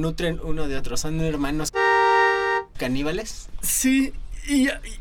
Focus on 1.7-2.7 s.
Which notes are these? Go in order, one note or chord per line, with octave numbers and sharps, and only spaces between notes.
G4 A#4 A#5